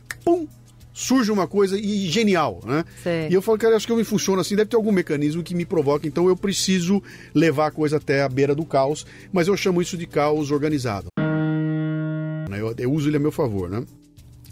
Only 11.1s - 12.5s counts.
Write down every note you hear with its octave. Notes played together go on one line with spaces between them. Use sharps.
D#3